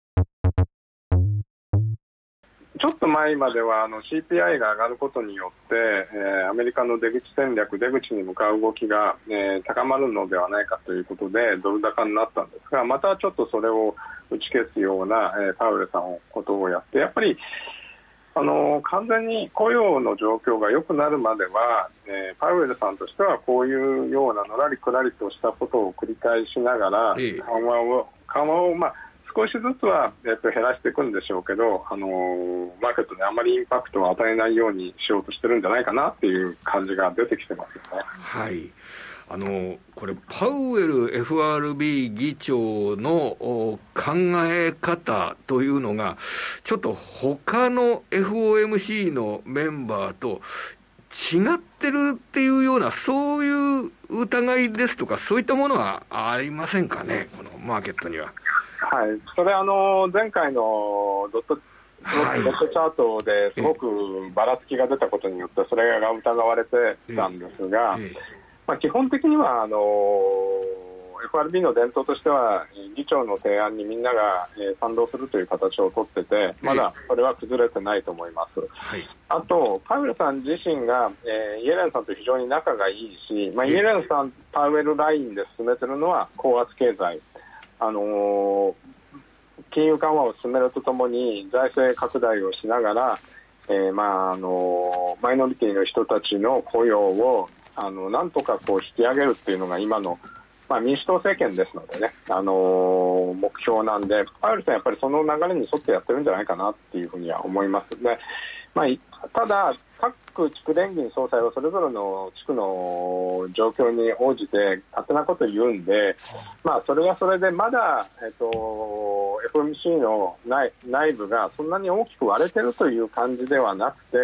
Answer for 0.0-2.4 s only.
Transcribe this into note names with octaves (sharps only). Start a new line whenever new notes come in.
F#2
F#2
F#2
F#2
G#2
G#2
A2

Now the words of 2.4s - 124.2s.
ちょっと前まではあの CPI が上がることによって、えー、アメリカの出口戦略、出口に向かう動きが、えー、高まるのではないかということでドル高になったんですがまたちょっとそれを打ち消すような、えー、パウエルさんのことをやってやっぱりあの完全に雇用の状況が良くなるまでは、えー、パウエルさんとしてはこういうようなのらりくらりとしたことを繰り返しながら緩和を緩和を、まあ、少しずつは、えっと、減らしていくんでしょうけど、あのー、マーケットにあまりインパクトを与えないようにしようとしてるんじゃないかなっていう感じが出てきてますよね。はい あのこれ、パウエル FRB 議長の考 え方というのが、ちょっと他の FOMC のメンバーと 違ってるっていうような、そういう疑いですとか、そういったものはありませんかね、このマーケットには。はい、それあの前回のドットはい、ドットチャートですごくばらつきが出たことによってそれが疑われてたんですが、まあ、基本的にはあの FRB の伝統としては議長の提案にみんなが、えー、賛同するという形をとっててまだそれは崩れてないと思います、はい、あとパウエルさん自身が、えー、イエレンさんと非常に仲がいいし、まあ、イエレンさんパウエルラインで進めてるのは高圧経済。あのー、金融緩和を進めるとともに財政拡大をしながら、えー、まああのー、マイノリティの人たちの雇用をあのなんとかこう引き上げるっていうのが今の、まあ、民主党政権ですのでね、あのー、目標なんでパウエルさんやっぱりその流れに沿ってやってるんじゃないかなっていうふうには思いますね。まあ、ただ、各地区連銀総裁はそれぞれの地区の状況に応じて勝手なことを言うんで、まあ、それはそれでまだ、えっと、FMC の内内部がそんなに大きく割れてるという感じではなく